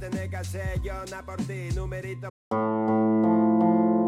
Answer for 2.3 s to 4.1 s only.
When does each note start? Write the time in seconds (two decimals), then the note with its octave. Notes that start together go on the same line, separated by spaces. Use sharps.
2.51 A2
2.88 A2
3.23 F3
3.61 F3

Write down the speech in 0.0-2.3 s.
tener que hacer yo nada por ti. Numerito